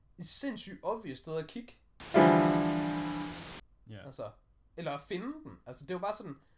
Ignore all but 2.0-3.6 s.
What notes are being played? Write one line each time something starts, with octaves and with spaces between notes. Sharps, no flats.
D3 E3 F3 G3 E4 F4